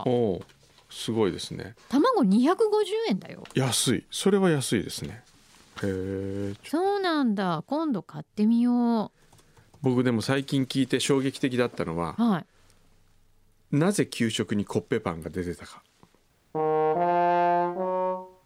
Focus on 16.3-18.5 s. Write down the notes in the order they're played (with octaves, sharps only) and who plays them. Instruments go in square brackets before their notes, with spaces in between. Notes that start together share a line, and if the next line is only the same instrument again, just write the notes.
[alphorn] D#3
F3
F#3